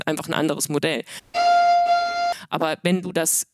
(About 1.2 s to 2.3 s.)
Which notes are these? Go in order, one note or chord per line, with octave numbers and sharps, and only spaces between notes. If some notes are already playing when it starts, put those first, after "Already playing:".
F5
F5